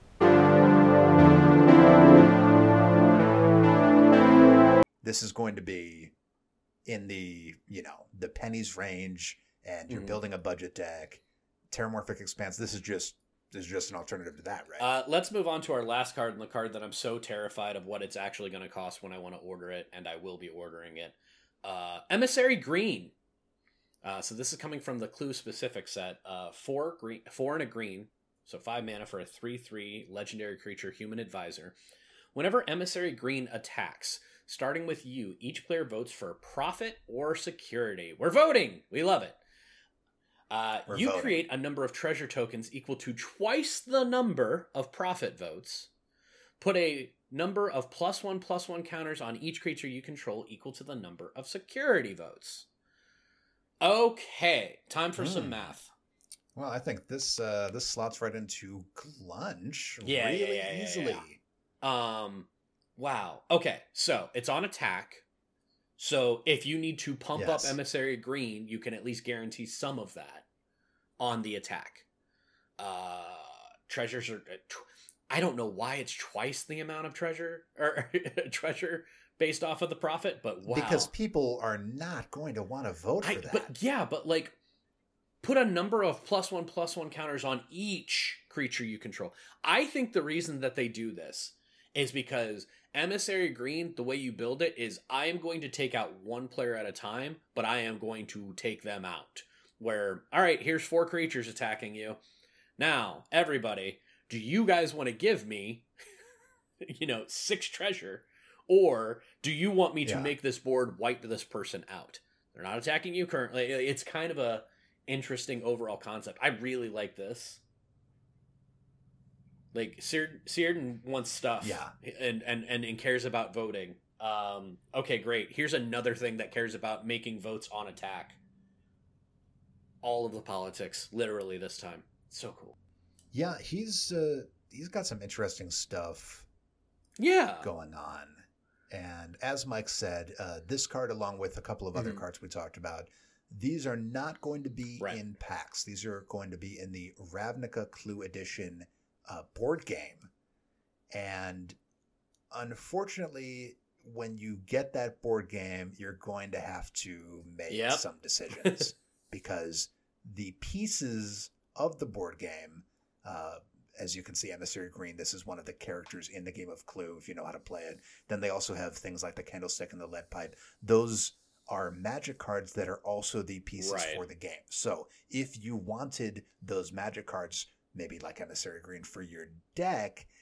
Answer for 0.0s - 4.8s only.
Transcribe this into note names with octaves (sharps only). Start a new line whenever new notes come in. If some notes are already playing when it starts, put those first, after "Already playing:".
G2 D3 F3 D4
E2 D3 F3 D4
C4 E4
A2 F3 D4
A2 E3
D4
A2 E3 C4 E4